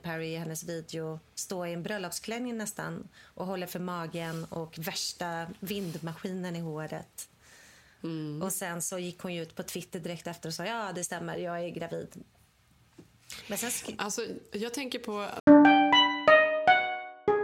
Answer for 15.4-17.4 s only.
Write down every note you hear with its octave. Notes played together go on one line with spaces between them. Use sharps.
D4
G5
B5
D#5
F#5
G#4